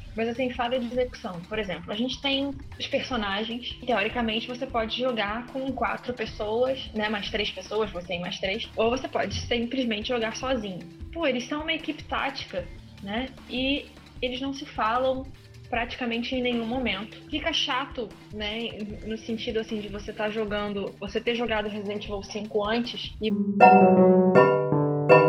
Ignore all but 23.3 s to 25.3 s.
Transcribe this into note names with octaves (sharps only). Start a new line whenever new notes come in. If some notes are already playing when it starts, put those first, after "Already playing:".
Already playing: G3 G#3
F#3 B4 D#5 F#5 A#5
G3
F#3
F#3
D3 G4 B4 D#5 G#5 B5
D3
D#3 G4 B4 D#5 G#5 B5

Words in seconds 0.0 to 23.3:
mas assim, falha de execução. Por exemplo, a gente tem os personagens. Teoricamente, você pode jogar com quatro pessoas, né? Mais três pessoas, você e mais três. Ou você pode simplesmente jogar sozinho. Pô, eles são uma equipe tática, né? E eles não se falam praticamente em nenhum momento. Fica chato, né? No sentido assim de você estar jogando, você ter jogado Resident Evil 5 antes e